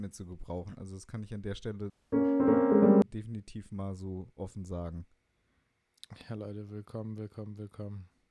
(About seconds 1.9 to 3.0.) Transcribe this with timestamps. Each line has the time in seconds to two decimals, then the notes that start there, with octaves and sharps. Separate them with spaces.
2.12 A#3 C#4
2.40 C4
2.47 A#3 C#4
2.71 G#3
2.82 G3 A#3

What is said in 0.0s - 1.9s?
mehr zu gebrauchen. Also das kann ich an der Stelle